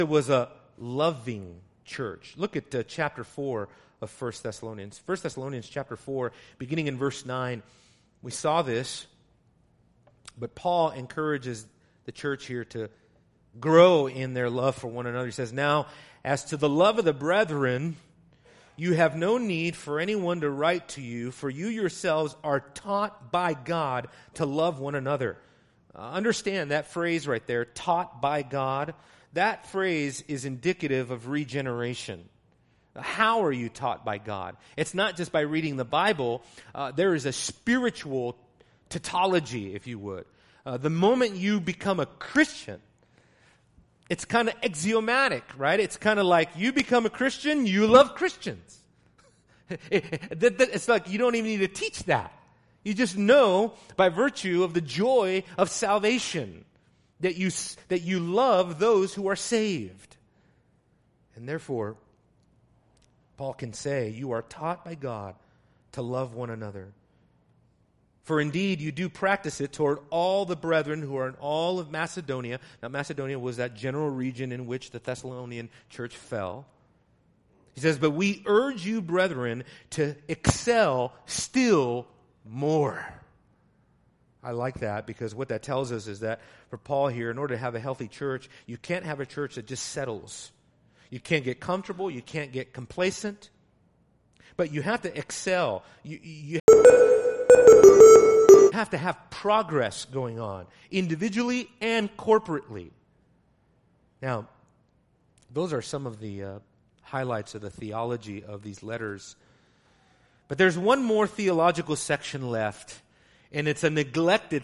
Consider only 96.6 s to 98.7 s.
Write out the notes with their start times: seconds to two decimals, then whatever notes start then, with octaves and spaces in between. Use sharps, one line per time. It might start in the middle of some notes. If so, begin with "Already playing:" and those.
96.68 A4
96.85 B4
97.50 B4
97.67 A4
97.83 G4
98.00 A4
98.49 G4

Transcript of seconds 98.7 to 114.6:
have to have progress going on, individually and corporately. Now, those are some of the uh, highlights of the theology of these letters. But there's one more theological section left, and it's a neglected